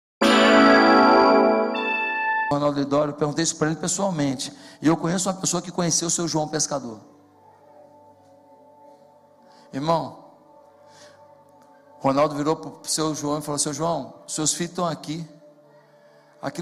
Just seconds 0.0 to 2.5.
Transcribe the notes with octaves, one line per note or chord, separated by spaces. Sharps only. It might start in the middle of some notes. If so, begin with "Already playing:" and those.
A3 B3 C#4 E4 G4 D7
A5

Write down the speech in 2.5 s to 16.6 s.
Ronaldo Lidório, perguntei isso para ele pessoalmente. E eu conheço uma pessoa que conheceu o seu João Pescador. Irmão, Ronaldo virou para o seu João e falou: Seu João, seus filhos estão aqui. Aqui